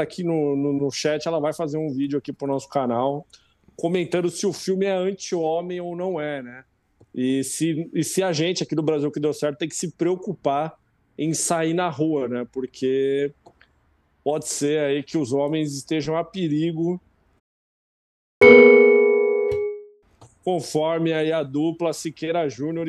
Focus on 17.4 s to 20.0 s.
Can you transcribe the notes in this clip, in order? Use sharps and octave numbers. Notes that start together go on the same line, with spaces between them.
A#3 B3 G#4 C#7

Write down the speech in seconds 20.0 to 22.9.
conforme aí a dupla Siqueira Júnior